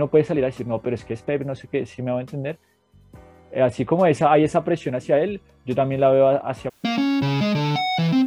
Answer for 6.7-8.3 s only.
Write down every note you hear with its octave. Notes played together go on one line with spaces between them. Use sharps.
A#3
C#4
C#3
G#3
D3
F#5
E3
C4